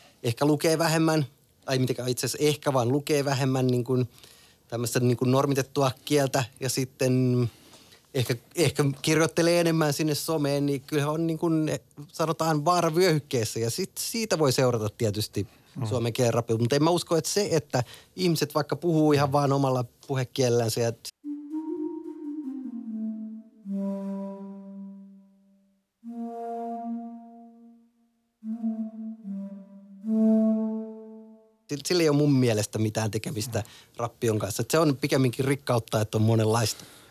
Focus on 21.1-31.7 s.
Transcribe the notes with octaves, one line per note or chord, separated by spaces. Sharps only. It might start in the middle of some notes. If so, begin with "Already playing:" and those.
D4
D#4
F4
D#4
D#4
D4
C4
A#3
A3
G3
A#3
A3
A#3
A3
G3
A3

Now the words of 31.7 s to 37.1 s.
sillä ei ole mun mielestä mitään tekemistä rappion kanssa. Että se on pikemminkin rikkautta, että on monenlaista.